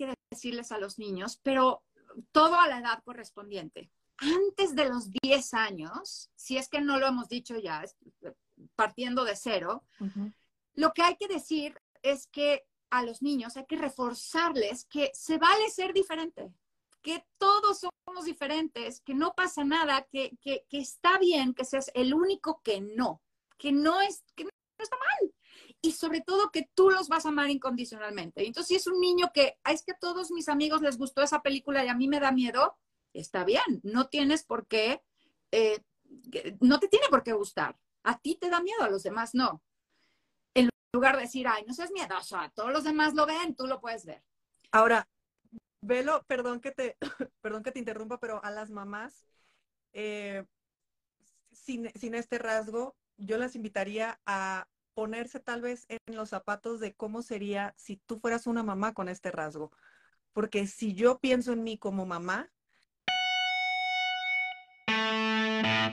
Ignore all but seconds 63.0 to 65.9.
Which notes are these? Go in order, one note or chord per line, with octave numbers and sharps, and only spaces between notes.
F#5
A3
A2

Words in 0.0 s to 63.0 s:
que decirles a los niños, pero todo a la edad correspondiente. Antes de los 10 años, si es que no lo hemos dicho ya, partiendo de cero, lo que hay que decir es que a los niños hay que reforzarles que se vale ser diferente, que todos somos diferentes, que no pasa nada, que, que, está bien que seas el único que no, que no, es, que no está mal. Y sobre todo que tú los vas a amar incondicionalmente. Entonces, si es un niño que es que a todos mis amigos les gustó esa película y a mí me da miedo, está bien, no tienes por qué, eh, no te tiene por qué gustar. A ti te da miedo, a los demás no. En lugar de decir, ay, no seas miedoso, a todos los demás lo ven, tú lo puedes ver. Ahora, velo, perdón que te, perdón que te interrumpa, pero a las mamás, eh, sin, sin este rasgo, yo las invitaría a ponerse tal vez en los zapatos de cómo sería si tú fueras una mamá con este rasgo. Porque si yo pienso en mí como mamá,